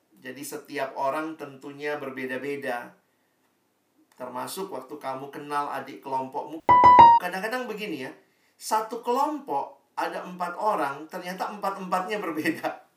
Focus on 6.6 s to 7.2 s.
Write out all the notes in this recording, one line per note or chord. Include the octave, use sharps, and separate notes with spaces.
B5
B5
A#5